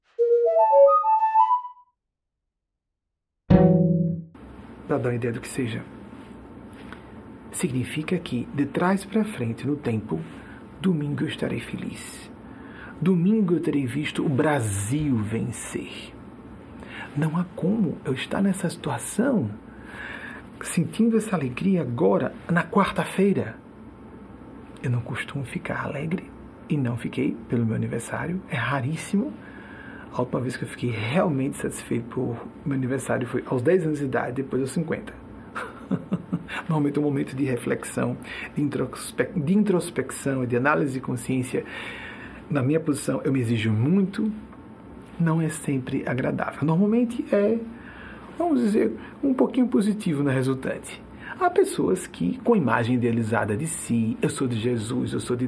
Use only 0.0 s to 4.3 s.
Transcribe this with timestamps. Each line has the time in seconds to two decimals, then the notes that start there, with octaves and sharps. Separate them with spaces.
0.19 A#4
0.32 A#4
0.45 E5
0.58 A5
0.72 C#5
0.87 D#6
1.03 A5
1.18 A5
1.39 B5
3.50 G2 E3 F#3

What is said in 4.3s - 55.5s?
para dar uma ideia do que seja. Significa que de trás para frente no tempo, domingo eu estarei feliz. Domingo eu terei visto o Brasil vencer. Não há como eu estar nessa situação, sentindo essa alegria agora, na quarta-feira. Eu não costumo ficar alegre e não fiquei pelo meu aniversário. É raríssimo. A última vez que eu fiquei realmente satisfeito por meu aniversário foi aos 10 anos de idade, depois aos 50. Normalmente é um momento de reflexão, de, introspe de introspecção e de análise de consciência. Na minha posição, eu me exijo muito, não é sempre agradável. Normalmente é, vamos dizer, um pouquinho positivo na resultante. Há pessoas que, com imagem idealizada de si, eu sou de Jesus, eu sou de